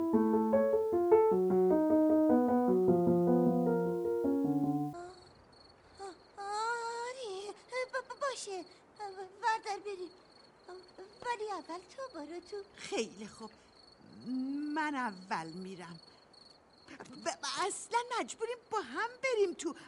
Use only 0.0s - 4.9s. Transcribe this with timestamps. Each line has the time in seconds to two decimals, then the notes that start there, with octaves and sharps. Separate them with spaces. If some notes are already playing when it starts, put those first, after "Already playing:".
Already playing: E4
0.13 A3
0.33 A4
0.53 C#5
0.73 A4
0.92 F4
1.11 A4
1.31 F#3
1.50 F#3
1.70 D#4
1.90 D#4
2.10 D#4
2.29 B3
2.48 B3
2.68 F#3
2.88 F3
3.07 F3
3.27 B3
3.46 F3
3.66 A#4
3.85 F4
4.04 A#4
4.24 C#4
4.44 D3
4.63 D3